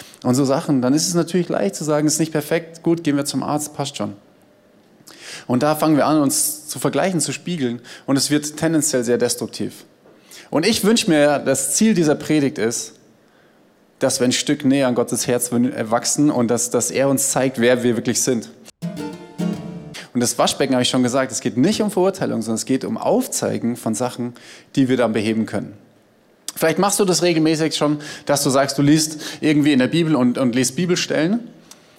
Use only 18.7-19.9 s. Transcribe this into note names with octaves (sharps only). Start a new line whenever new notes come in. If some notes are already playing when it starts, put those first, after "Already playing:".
E3 F3 G#3
D4 D#4 A#4 A5
F4
F3 G#3 D#4 F4 A#4 C#5
D2 E3